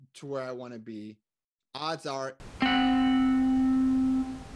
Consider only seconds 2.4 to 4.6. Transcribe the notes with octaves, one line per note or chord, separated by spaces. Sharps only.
C4 F#5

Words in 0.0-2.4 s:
to where I want to be, odds are